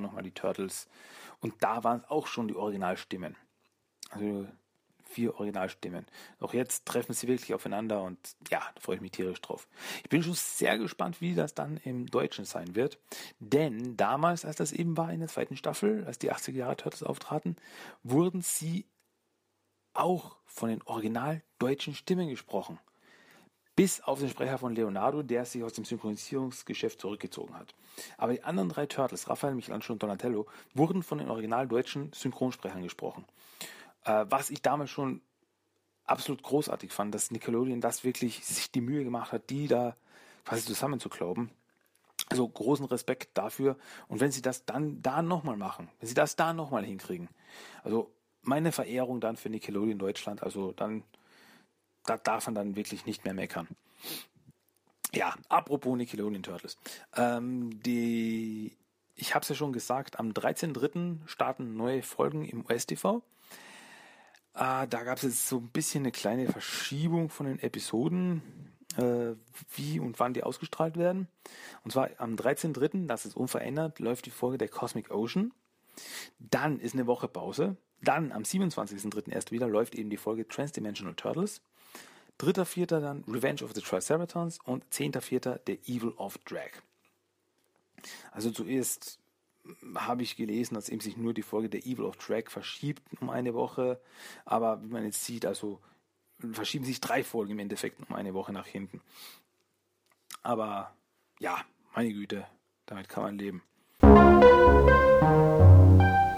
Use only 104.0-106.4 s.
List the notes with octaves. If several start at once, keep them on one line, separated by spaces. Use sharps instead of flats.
C#2
F4
B4
C#2
C5
D#3
F#2
G5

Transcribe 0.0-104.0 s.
nochmal die Turtles und da waren auch schon die Originalstimmen. Also vier Originalstimmen. Auch jetzt treffen sie wirklich aufeinander und ja, da freue ich mich tierisch drauf. Ich bin schon sehr gespannt, wie das dann im Deutschen sein wird. Denn damals, als das eben war in der zweiten Staffel, als die 80er Jahre Turtles auftraten, wurden sie auch von den original deutschen Stimmen gesprochen. Bis auf den Sprecher von Leonardo, der sich aus dem Synchronisierungsgeschäft zurückgezogen hat. Aber die anderen drei Turtles, Raphael, Michelangelo und Donatello, wurden von den original deutschen Synchronsprechern gesprochen. Äh, was ich damals schon absolut großartig fand, dass Nickelodeon das wirklich sich die Mühe gemacht hat, die da quasi zusammenzuklauben. Also großen Respekt dafür. Und wenn sie das dann da nochmal machen, wenn sie das da nochmal hinkriegen, also meine Verehrung dann für Nickelodeon Deutschland, also dann, da darf man dann wirklich nicht mehr meckern. Ja, apropos Nickelodeon Turtles. Ähm, die, ich habe es ja schon gesagt, am 13.3. starten neue Folgen im US-TV. Ah, da gab es jetzt so ein bisschen eine kleine Verschiebung von den Episoden, äh, wie und wann die ausgestrahlt werden. Und zwar am 13.3., das ist unverändert, läuft die Folge der Cosmic Ocean. Dann ist eine Woche Pause. Dann am 27.3. erst wieder läuft eben die Folge Transdimensional Turtles. 3.4. dann Revenge of the Triceratons und 10.4. The Evil of Drag. Also zuerst habe ich gelesen, dass eben sich nur die Folge der Evil of Drag verschiebt um eine Woche. Aber wie man jetzt sieht, also verschieben sich drei Folgen im Endeffekt um eine Woche nach hinten. Aber ja, meine Güte, damit kann man leben.